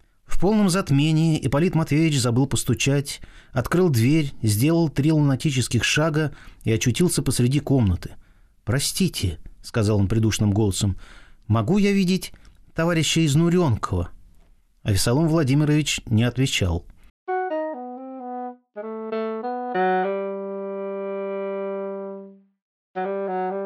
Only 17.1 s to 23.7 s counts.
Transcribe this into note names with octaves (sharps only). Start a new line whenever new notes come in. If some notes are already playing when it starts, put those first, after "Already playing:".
F#4
D#4
B3
C4
B3
G#3
A3
A3
B3
F#3
G3
F#3
G3
F#3
G3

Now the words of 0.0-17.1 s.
В полном затмении Ипполит Матвеевич забыл постучать, открыл дверь, сделал три лунатических шага и очутился посреди комнаты. «Простите»,— сказал он придушным голосом,— «могу я видеть товарища Изнуренкова?» А Весолом Владимирович не отвечал.